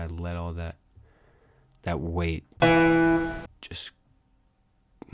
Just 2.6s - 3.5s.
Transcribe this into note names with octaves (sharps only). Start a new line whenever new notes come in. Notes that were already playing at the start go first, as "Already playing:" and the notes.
E3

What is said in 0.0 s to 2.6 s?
I let all that that weight